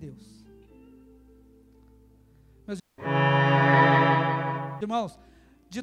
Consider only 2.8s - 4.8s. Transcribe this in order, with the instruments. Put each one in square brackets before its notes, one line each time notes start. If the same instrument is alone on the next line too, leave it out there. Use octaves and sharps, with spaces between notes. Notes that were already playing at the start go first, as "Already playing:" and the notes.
[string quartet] C#3 E3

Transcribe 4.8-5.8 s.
irmãos, de